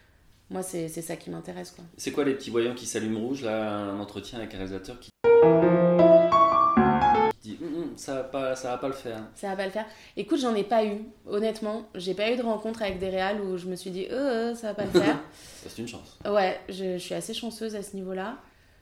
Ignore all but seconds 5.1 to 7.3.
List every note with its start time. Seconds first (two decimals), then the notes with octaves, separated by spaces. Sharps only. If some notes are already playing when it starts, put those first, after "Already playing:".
5.24 A#4
5.42 E3
5.62 F3
5.99 E4
6.32 C#6
6.52 D6
6.77 D2
7.01 G#5
7.14 A4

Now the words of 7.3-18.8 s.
te dit hum, hum, ça va pas, ça va pas le faire Ça va pas le faire. Écoute, j'en ai pas eu, honnêtement. J'ai pas eu de rencontre avec des réals où je me suis dit euh, euh ça va pas le faire. c'est une chance. Ouais, je, je, suis assez chanceuse à ce niveau-là.